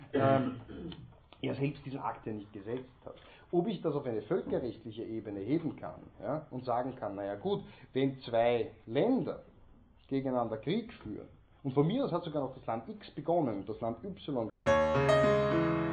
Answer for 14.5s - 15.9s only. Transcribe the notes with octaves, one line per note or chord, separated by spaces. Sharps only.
D#2 C#5
C#3
D#5
G#3
E3